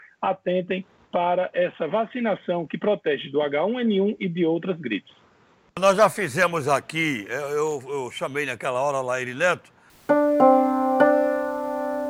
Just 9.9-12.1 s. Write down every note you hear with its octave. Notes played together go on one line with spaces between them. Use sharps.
D4
C4
D4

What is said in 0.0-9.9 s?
atentem para essa vacinação que protege do H1N1 e de outras gripes. Nós já fizemos aqui, eu, eu, chamei naquela hora lá Neto,